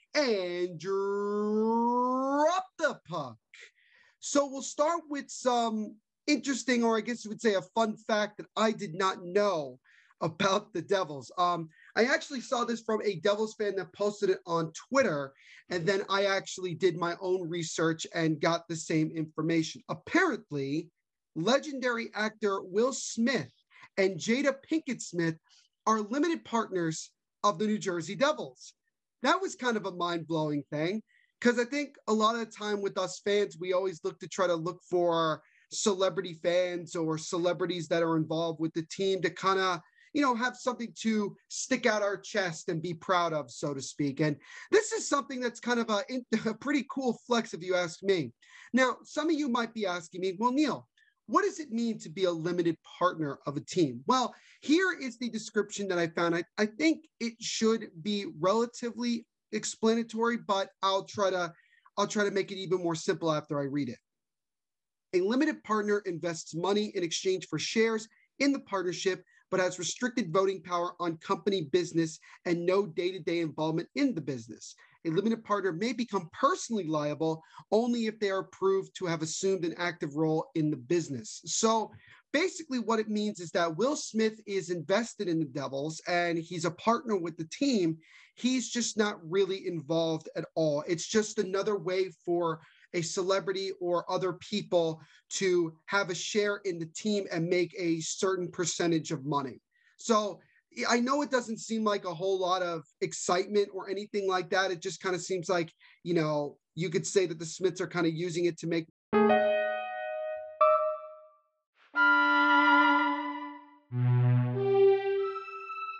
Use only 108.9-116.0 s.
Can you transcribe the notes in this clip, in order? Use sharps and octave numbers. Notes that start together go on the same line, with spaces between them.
A3 G#4
D#5 F#5
D#5 D6 E6
D4 B5 F6
B2
G4
E6